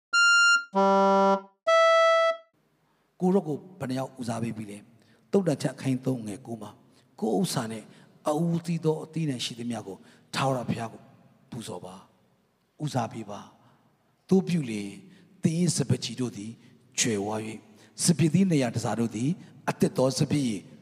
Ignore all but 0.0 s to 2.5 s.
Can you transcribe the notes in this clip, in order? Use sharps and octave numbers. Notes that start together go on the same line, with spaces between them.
F6
G3
E5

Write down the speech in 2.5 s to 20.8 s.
ကိုရော့ကိုဘယ်နှယောက်ဦးစားပေးပြီလဲတုတ်တန်ချက်ခိုင်းသုံးငယ်ကိုမှာကိုဥစ္စာနဲ့အူသီးသောအသီးနဲ့ရှိသမျှကိုထာဝရဘုရားကိုပူဇော်ပါဦးစားပေးပါသို့ပြုလေတင်းရဲ့စပချီတို့သည်ကျွယ်ဝါ၍စပစ်သီးနေရာတစားတို့သည်အသက်တော်စပစ်